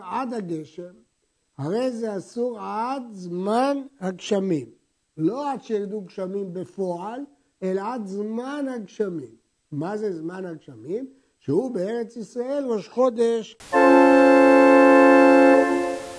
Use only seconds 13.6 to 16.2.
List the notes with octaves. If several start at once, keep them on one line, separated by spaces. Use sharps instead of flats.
C#4 F4 A4 C5 A5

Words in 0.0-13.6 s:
עד הגשם, הרי זה אסור עד זמן הגשמים. לא עד שירדו גשמים בפועל, אלא עד זמן הגשמים. מה זה זמן הגשמים? שהוא בארץ ישראל ראש חודש